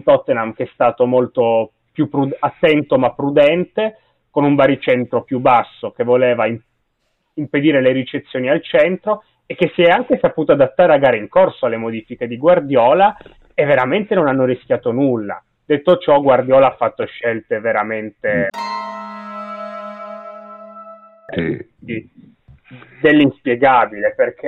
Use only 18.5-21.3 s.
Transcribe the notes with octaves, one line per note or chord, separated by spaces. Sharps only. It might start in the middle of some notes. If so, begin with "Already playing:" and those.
G#3 E5 A#5 C6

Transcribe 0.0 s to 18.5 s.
Tottenham che è stato molto più prud- attento ma prudente, con un baricentro più basso che voleva in- impedire le ricezioni al centro e che si è anche saputo adattare a gare in corso alle modifiche di Guardiola e veramente non hanno rischiato nulla. Detto ciò, Guardiola ha fatto scelte veramente